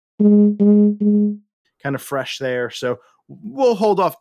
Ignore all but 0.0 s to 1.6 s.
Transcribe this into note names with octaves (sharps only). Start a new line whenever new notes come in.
G#3
G#3
G#3